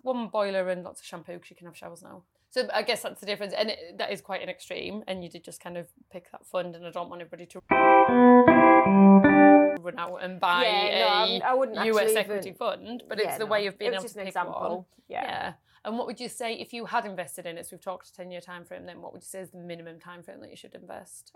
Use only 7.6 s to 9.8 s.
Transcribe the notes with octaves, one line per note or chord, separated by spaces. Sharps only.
E4 G4 C5
B3
E4 G4 C5
G3
D4 G4